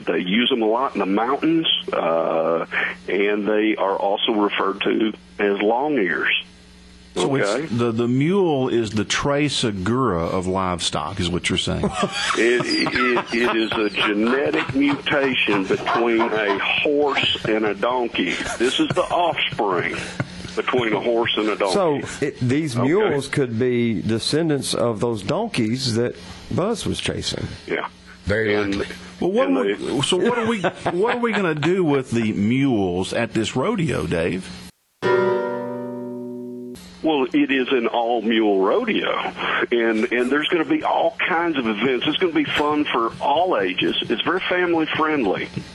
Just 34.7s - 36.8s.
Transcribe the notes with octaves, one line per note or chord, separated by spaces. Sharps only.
B2 G3 A#4